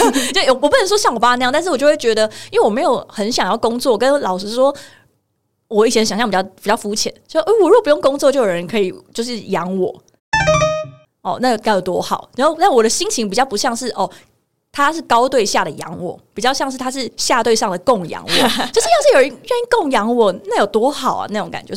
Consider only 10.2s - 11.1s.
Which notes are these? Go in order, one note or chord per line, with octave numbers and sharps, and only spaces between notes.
A5
G5
D#5
D6
D#5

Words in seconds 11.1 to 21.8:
哦，那该有多好。然后，那我的心情比较不像是哦，他是高对下的养我，比较像是他是下对上的供养我。就是要是有人愿意供养我，那有多好啊，那种感觉。